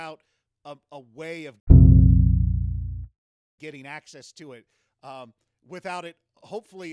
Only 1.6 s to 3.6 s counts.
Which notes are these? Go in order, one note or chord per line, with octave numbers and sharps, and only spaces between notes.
A#1 F2 C3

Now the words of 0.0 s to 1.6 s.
out a, a way of